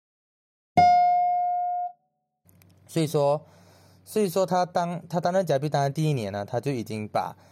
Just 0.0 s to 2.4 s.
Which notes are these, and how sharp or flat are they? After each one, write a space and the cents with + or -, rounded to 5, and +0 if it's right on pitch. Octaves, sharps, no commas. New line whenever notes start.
F5 +35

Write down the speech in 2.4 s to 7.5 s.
所以说，所以说他当他担任贾碧当的第一年呢，他就已经把